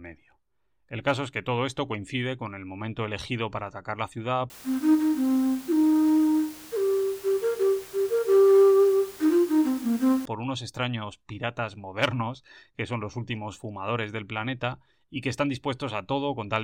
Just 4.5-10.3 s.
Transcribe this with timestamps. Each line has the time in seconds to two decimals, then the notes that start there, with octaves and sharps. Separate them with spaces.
4.65 C4
4.82 D#4
5.00 D#4
5.16 C4
5.68 F4
5.72 D#4
6.72 A#4
6.77 G4
7.24 G4
7.42 A#4
7.59 G4
7.93 G4
8.10 A#4
8.27 G4
9.21 D#4
9.31 F4
9.49 D#4
9.65 C4
9.83 A#3
10.00 C4